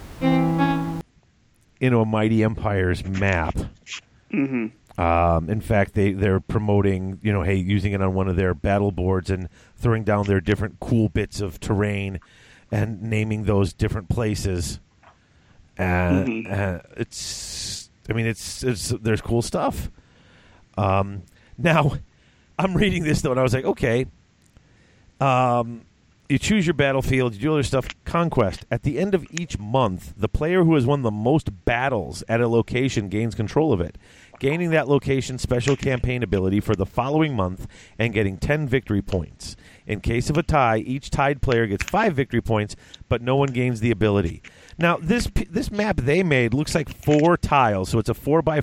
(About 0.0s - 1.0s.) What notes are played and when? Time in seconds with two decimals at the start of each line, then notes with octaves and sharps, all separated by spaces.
0.22 E3 C4
0.59 C#4